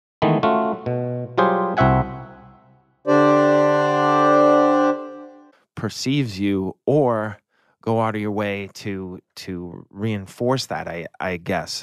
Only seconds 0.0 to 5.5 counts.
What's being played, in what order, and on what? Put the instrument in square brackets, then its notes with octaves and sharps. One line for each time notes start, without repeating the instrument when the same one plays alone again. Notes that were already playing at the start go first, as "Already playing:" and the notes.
[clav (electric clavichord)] D#3 E3 G#3 A3 B3
A3 C#4 F4 F#4
B2
F#3 G3 F4 G4 G#4 C5
C2 C4 F#4 E5 F#5 G#5
[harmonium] D3 D4 G4 C5 D5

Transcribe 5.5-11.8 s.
perceives you or go out of your way to to reinforce that i i guess.